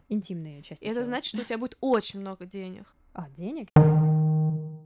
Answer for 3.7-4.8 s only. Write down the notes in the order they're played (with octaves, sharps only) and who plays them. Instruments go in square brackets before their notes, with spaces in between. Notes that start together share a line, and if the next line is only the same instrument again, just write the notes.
[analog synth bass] D#3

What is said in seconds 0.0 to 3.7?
Интимные части. И это тела. значит, что у тебя будет очень много денег. А, денег?